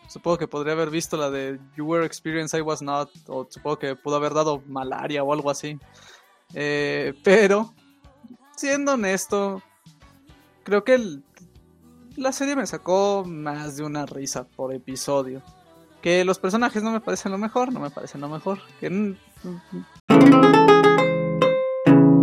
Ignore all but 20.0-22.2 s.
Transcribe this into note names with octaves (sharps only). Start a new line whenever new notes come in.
C#2 C#3 E3 A3
C4
C#4
C4
G#4
A4
G#4
G#4
C5
C5
E2 C#3 E3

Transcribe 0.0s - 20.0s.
Supongo que podría haber visto la de You Were Experienced, I Was Not. O supongo que pudo haber dado malaria o algo así. Eh, pero, siendo honesto, creo que el- la serie me sacó más de una risa por episodio. Que los personajes no me parecen lo mejor, no me parecen lo mejor. Que